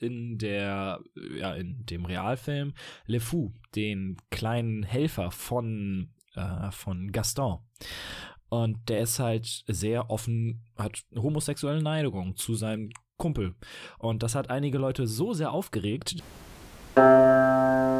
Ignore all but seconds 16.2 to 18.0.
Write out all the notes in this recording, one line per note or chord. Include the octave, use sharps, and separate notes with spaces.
C3